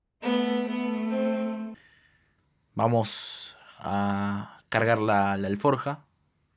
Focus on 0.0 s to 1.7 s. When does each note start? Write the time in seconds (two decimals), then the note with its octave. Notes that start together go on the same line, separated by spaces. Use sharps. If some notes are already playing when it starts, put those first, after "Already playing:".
0.22 A3 B3
0.65 A3 B3
1.08 C4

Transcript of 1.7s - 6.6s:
Vamos a cargar la, la alforja.